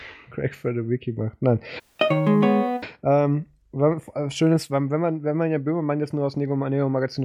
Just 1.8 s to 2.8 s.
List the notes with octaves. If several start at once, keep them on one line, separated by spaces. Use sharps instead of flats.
D#5
D#3 C#5
G#3
B3 C#5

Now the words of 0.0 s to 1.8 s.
Craig Frederigi macht. Nein.